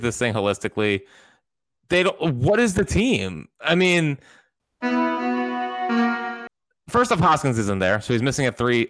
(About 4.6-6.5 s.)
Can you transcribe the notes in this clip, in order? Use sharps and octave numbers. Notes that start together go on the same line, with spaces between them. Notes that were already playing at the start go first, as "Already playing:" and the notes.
B3 E4
B3 F#4
A#3